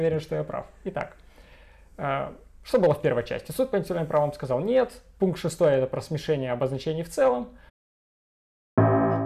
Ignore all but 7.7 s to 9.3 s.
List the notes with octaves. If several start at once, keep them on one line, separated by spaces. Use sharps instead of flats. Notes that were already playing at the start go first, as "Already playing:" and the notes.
A1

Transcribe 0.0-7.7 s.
уверен, что я прав. Итак, э, что было в первой части? Суд по интеллектуальным правам сказал нет, пункт 6 это про смешение обозначений в целом,